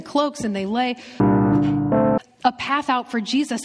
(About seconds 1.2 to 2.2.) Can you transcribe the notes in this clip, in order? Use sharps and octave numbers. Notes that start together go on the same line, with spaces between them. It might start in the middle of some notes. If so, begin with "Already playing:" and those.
Already playing: C2 A#2 G3 D4
D3
A3 C4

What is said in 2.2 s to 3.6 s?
a path out for Jesus.